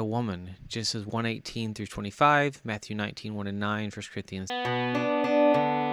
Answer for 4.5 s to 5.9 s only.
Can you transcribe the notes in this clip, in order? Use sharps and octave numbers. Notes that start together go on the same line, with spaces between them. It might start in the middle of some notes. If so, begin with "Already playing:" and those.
Already playing: B3
B2
D4
D4
D3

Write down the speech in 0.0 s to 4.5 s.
woman. Genesis 118 through 25, Matthew 19, 1 and 9, 1 Corinthians